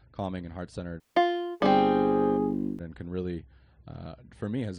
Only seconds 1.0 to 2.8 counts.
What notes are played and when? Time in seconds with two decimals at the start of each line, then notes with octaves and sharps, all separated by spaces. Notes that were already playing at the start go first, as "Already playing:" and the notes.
1.16 F4
1.62 G1 G3 C4 G#4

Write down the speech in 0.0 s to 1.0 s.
calming and heart centered,